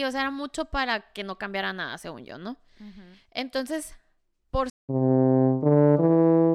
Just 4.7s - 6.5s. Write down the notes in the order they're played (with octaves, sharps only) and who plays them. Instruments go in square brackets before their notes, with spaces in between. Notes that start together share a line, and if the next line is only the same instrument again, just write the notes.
[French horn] C3
D3
E3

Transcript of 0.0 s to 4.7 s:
o sea, era mucho para que no cambiara nada, según yo, ¿no? Entonces, por